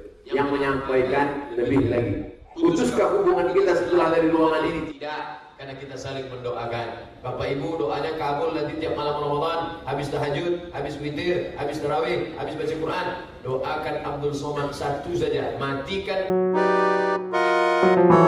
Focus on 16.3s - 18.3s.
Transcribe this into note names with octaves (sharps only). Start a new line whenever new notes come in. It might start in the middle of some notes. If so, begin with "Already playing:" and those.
Already playing: F#3
D#4 G4 B4 D5
F4 A#4 D#5 F#5
F#3
F3
E3 E4 A4 C#5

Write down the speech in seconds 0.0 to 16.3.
Yang menyampaikan lebih lagi. Putuskah hubungan kita setelah dari ruangan ini. Tidak karena kita saling mendoakan. Bapak Ibu doanya kabul nanti tiap malam Ramadan. Habis tahajud, habis witir, habis tarawih, habis baca Quran. Doakan Abdul Somad satu saja. Matikan